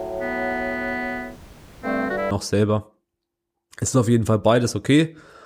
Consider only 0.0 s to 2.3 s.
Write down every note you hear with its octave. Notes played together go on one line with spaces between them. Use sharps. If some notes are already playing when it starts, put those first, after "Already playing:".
Already playing: A2 F#3
B3
G2 D3 G3 A3 C4
F#4
E4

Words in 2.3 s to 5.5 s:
auch selber. Es ist auf jeden Fall beides okay.